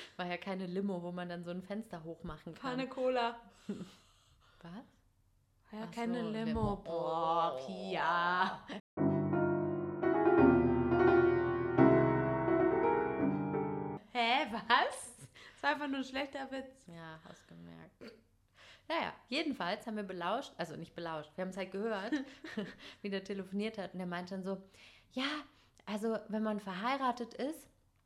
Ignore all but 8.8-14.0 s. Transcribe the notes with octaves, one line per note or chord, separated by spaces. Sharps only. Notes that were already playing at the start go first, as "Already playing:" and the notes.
G1 F#2 D3 G3 E4 F#4
D#4 F4
E4 F#4
F#4 G#4
F4 G4
E1 E2 C3 F4 G4
F4
F#4
F4 G4
C2 C3 D#3 G#3 E4 F#4
E4 F#4
E4 F#4
G4 A4
G#4 A#4
F#2 D3 G3
G4 A4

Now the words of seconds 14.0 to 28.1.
Hä, was? Das war einfach nur ein schlechter Witz. Ja, hast gemerkt. Naja, jedenfalls haben wir belauscht, also nicht belauscht, wir haben es halt gehört, wie der telefoniert hat. Und der meinte dann so, ja, also wenn man verheiratet ist,